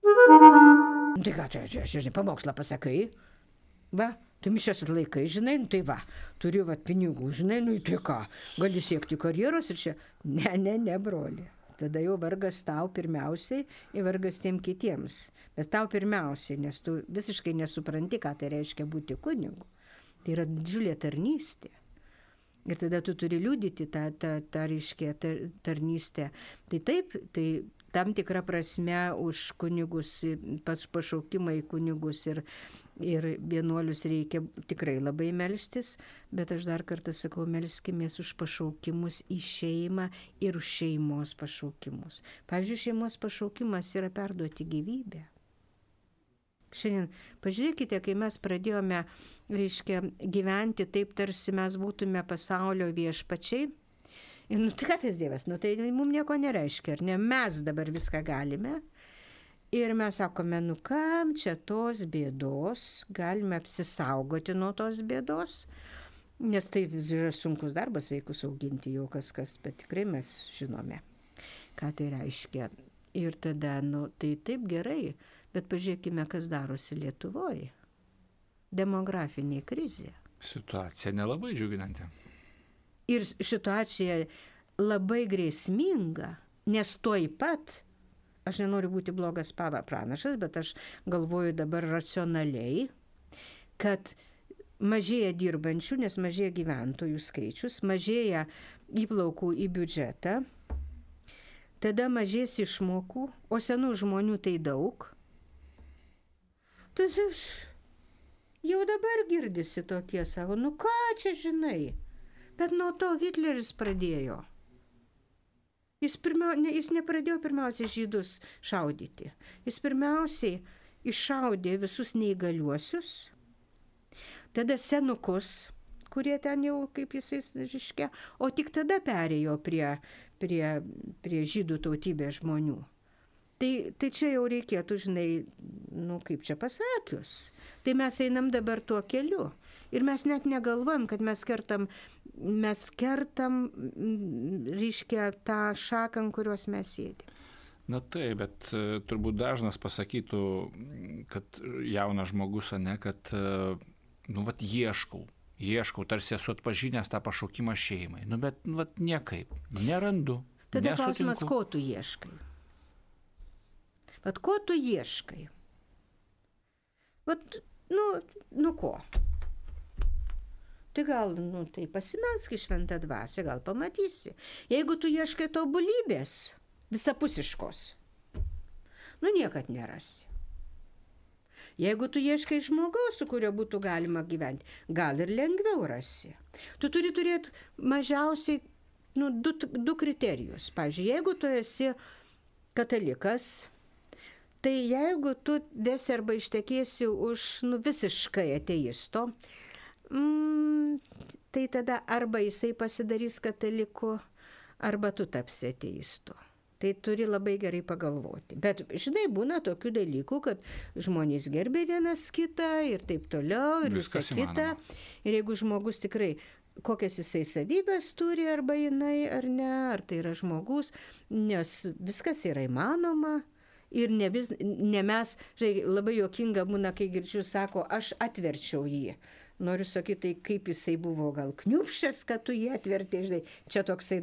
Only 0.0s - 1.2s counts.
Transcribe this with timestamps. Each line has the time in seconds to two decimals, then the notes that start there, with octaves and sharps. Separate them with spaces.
0.04 G#4
0.16 B4
0.27 D#4
0.39 D#4
0.51 D4